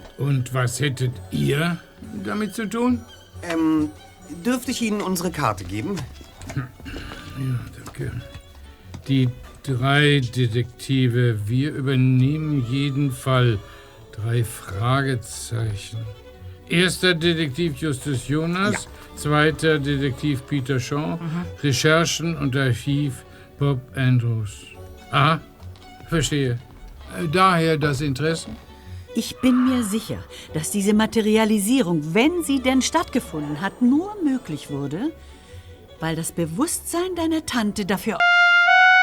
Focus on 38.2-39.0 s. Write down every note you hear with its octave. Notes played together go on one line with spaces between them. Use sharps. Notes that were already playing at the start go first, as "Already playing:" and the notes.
Already playing: F5
F#5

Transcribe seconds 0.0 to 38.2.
Und was hättet ihr damit zu tun? Ähm, dürfte ich Ihnen unsere Karte geben? Danke. Die drei Detektive, wir übernehmen jeden Fall. Drei Fragezeichen. Erster Detektiv Justus Jonas, zweiter Detektiv Peter Shaw, Recherchen und Archiv Bob Andrews. Aha, verstehe. Äh, Daher das Interesse? Ich bin mir sicher, dass diese Materialisierung, wenn sie denn stattgefunden hat, nur möglich wurde, weil das Bewusstsein deiner Tante dafür